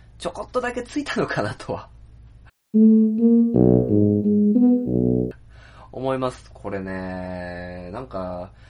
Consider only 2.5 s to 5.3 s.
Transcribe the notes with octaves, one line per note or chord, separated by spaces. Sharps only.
A3
A#3
B1
G#2
G#3
B3
B1